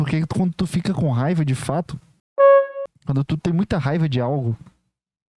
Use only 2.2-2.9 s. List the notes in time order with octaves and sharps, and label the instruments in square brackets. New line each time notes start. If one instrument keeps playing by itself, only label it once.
[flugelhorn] C#5